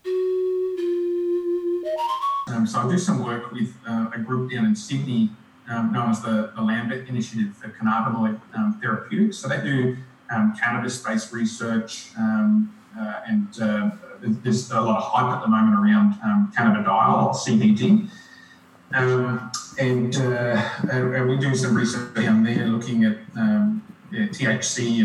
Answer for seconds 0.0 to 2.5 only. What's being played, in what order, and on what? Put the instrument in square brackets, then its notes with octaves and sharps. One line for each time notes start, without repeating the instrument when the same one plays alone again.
[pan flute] F#4
F4
D#5
A#5
C6
C#6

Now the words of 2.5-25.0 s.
Um, so I do some work with uh, a group down in Sydney um, known as the, the Lambert Initiative for Cannabinoid um, Therapeutics. So they do cannabis-based research, um, uh, and uh, there's a lot of hype at the moment around um, cannabidiol, CBD. Um, and, uh, and, we do some research down there looking at um, yeah, THC